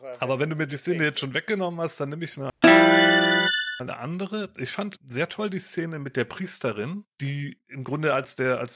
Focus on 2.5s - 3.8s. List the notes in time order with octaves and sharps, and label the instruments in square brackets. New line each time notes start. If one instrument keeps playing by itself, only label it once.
[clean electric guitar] F3 G3 [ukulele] E4 [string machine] F#6 A6